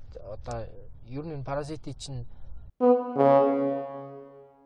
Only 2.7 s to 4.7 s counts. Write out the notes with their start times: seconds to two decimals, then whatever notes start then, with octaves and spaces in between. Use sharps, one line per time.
2.81 B3
3.17 C#3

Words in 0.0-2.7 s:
одоо ер нь энэ паразити чинь